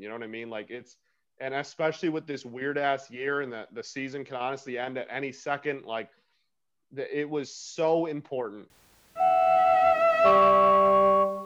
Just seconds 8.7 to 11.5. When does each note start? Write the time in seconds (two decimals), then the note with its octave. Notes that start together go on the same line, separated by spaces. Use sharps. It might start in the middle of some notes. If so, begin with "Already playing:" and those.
9.19 E5 F#5
10.25 G3 C#6